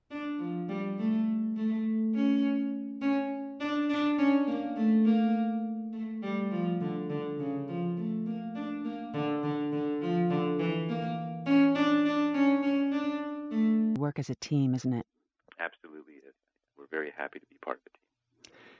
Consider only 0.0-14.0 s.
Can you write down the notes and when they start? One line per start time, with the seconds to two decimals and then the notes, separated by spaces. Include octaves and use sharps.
0.10 D4
0.39 F3
0.69 G3
0.98 A3
1.56 A3
2.14 C#4
3.01 C#4
3.60 D4
3.89 D4
4.18 C#4
4.47 A#3
4.76 A3
5.05 A#3
5.93 A3
6.22 G3
6.51 F3
6.81 D3
7.10 D3
7.39 C#3
7.68 F3
7.97 A3
8.26 A#3
8.55 D4
8.84 A#3
9.14 D3
9.43 D3
9.72 D3
10.01 F3
10.30 D3
10.59 E3
10.89 A#3
11.46 C#4
11.75 D4
12.05 D4
12.34 C#4
12.62 C#4
12.92 D4
13.51 A3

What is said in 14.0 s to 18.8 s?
work as a team, isn't it? Absolutely is. We're very happy to be part of the team.